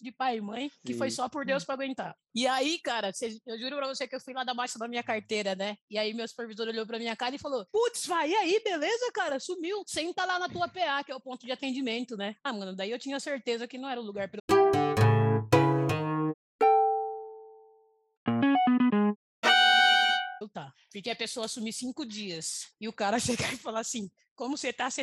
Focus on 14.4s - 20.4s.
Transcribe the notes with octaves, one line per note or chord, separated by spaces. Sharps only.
E4 G4
D3
A2 C#3
C#3 E4 B4
D#3
A4 G5
A#2
C#4
F#5
B3
B3
G#3
F#5 G5